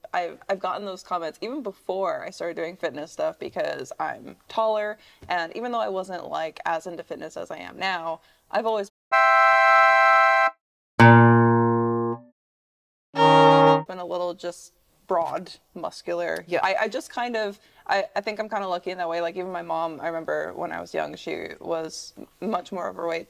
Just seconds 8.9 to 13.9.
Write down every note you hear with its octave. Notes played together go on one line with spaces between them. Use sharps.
E5 G5 C6 E6
A#2
D#3 C#4 A#4